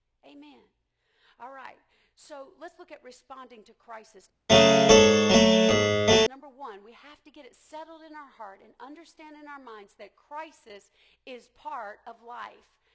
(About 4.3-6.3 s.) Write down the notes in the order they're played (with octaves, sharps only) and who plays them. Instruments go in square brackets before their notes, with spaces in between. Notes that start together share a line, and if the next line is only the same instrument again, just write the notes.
[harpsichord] C#3 F#3 A3
G#2 A4 C#5
F#3 A3
G#2
F#3 A3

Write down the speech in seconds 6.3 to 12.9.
Number one, we have to get it settled in our heart and understand in our minds that crisis is part of life.